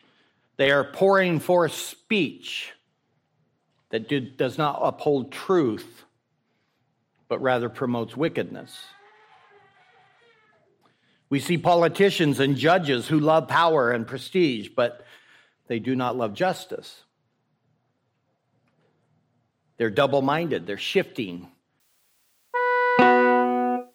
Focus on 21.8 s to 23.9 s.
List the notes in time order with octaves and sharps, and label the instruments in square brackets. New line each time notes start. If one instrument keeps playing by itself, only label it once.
[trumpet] B4
[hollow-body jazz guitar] B3 F#4